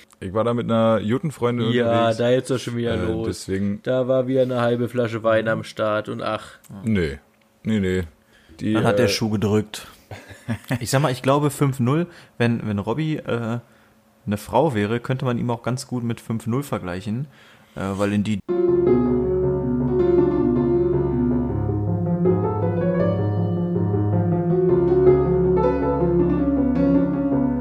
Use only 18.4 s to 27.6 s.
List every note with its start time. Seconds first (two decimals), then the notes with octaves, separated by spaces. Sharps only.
18.49 F#3 F4
18.68 C#2 F4
18.87 B2 G#4
19.05 C#2 F#4
19.24 F#3
19.43 C#2
19.62 B2
19.80 C#2
19.88 F#4
19.99 F#3 F4
20.18 C#2 D4
20.31 F4
20.37 B2 D4
20.56 C#2 F4
20.74 F#3
20.93 C#2
21.12 B2
21.31 C#2
21.49 G#2
21.68 G#2
21.87 F3
22.06 F3
22.25 G#2 G#4
22.43 G#2 A4
22.62 F3 B4
22.77 B4
22.81 F3 C#5
22.94 C#5
22.99 G#2 D5
23.18 G#2
23.37 F3
23.56 F3
23.75 G#2
23.93 G#2
24.12 F3
24.32 F3
24.50 F3 F#4
24.69 C#2 F4
24.88 C#3 F#4
25.06 C#2 G#4
25.25 F3 F#4
25.44 C#2 F#4
25.57 A4
25.62 C#3 B4
25.82 C#2 A4
26.00 F3 F4
26.19 C#2 D4
26.30 D4
26.38 C#3 C#4
26.57 C#2 B3
26.75 F3 C#4
26.94 C#2 D4
27.13 C#3 C#4
27.31 C#2 B3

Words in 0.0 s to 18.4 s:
Ich war da mit einer Jutenfreundin Ja, unterwegs. da jetzt doch schon wieder äh, los. deswegen, Da war wieder eine halbe Flasche Wein am Start und ach, nee. Nee, nee. Die, Dann hat der äh, Schuh gedrückt. Ich sag mal, ich glaube 5-0, wenn, wenn Robby äh, eine Frau wäre, könnte man ihm auch ganz gut mit 5-0 vergleichen, äh, weil in die